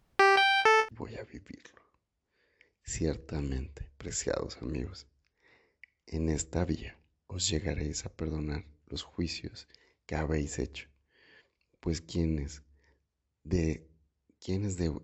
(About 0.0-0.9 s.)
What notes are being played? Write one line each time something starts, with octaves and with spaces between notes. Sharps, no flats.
G4
G5
A4